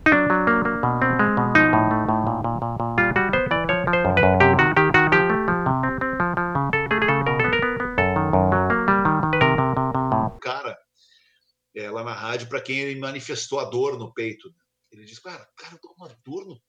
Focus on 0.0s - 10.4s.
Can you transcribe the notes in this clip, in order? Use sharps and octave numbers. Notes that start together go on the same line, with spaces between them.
D#4
F#3 D4
F#3
A#3
A#3
B2
C4
G#3
B2
F3 D#4
A2
A3
A2
A#2
A#2
A#2
A#2
G3 F4
G3 F#4
B3 C5
E3 D5
F3 C#5
F3
C5
F#2
B4
F#2
C3 G4
D#3 F#4
D#3 G4
D#3 F#4
F3 G4
A3
F3
C3
C4
C4
F3
F3
C#3
C#3 A4
A3 G#4
G#4
C#3 A4
B2 A#4
B3 A4
A#4
B3
B3
F#2 A4
D#3
F#2
F#3
A#3
G3
D#3
D#3
B4
C3 A#4
C3
C3
C3
A2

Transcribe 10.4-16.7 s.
cara é, lá na rádio para quem ele manifestou a dor no peito. Ele disse, cara, cara, eu tô com uma dor no